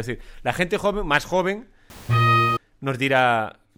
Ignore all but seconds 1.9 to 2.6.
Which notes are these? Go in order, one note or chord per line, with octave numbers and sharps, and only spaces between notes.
A#2 D#5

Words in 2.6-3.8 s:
nos dirá,